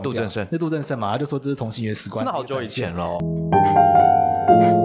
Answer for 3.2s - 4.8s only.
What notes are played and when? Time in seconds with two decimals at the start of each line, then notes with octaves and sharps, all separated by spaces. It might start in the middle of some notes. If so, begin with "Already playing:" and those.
Already playing: E2 E3 G#3
3.52 G2 D#3 G3 G5 A5
3.76 F5 G5
3.95 F5
4.00 F#5
4.48 A2 F3 G#3 F5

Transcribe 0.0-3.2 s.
杜正胜，是杜正胜嘛？他就说这是同心圆史观。那好久以前了。